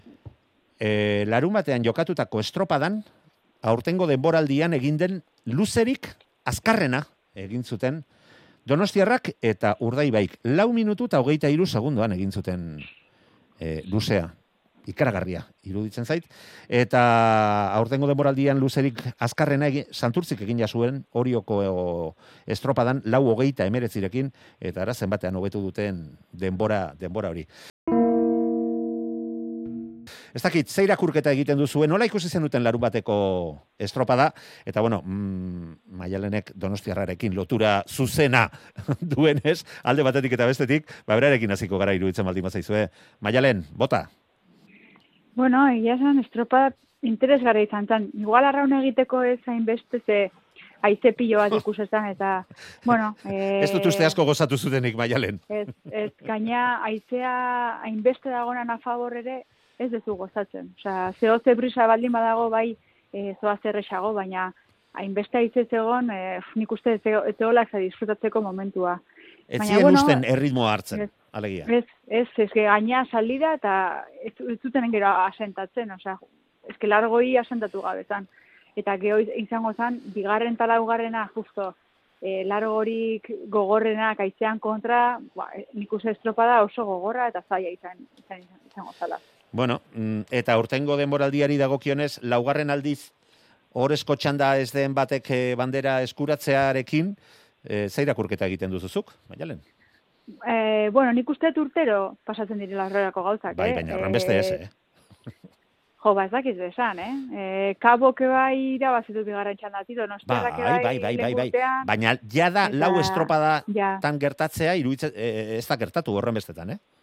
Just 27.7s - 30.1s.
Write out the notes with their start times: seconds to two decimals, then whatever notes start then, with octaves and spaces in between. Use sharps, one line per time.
27.88 A#3 E4